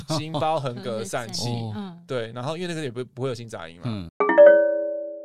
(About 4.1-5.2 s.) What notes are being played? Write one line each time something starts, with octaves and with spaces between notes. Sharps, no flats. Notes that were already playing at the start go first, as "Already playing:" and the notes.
G#4
E4
D5
C#5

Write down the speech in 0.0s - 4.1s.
心包横膈疝气，对，然后因为那个也不不会有心杂音嘛，嗯。